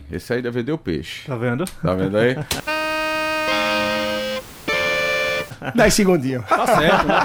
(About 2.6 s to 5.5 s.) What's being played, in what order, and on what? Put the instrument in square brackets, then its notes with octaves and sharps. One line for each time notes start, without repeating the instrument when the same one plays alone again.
[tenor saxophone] D#4
[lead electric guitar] C5 G#5
[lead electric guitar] A4 C5 [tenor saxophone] D5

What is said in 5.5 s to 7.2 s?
10 segundinhos. Tá certo, né?